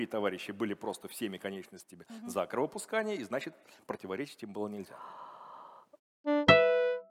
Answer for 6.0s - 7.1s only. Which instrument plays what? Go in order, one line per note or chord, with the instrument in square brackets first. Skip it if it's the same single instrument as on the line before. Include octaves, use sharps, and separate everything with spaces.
[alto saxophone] D4
[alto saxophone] B4 [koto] E5